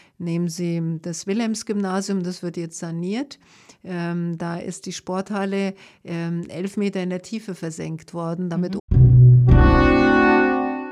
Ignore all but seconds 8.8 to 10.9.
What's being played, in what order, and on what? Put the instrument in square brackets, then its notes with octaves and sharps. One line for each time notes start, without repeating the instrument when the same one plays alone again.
[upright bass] B2 D3
[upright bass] A3 E4 [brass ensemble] C4 D4 F#4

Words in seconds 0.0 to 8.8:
Nehmen Sie das Wilhelmsgymnasium, das wird jetzt saniert. Ähm, da ist die Sporthalle ähm, elf Meter in der Tiefe versenkt worden, damit mhm.